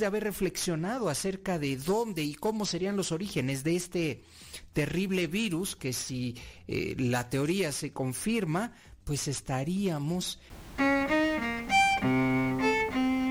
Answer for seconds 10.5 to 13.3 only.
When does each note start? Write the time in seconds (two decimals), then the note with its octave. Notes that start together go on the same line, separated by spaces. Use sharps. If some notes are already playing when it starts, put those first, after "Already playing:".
10.78 C#4
11.08 D#4
11.40 A#3
11.69 G5
12.00 C3
12.61 A4
12.91 C4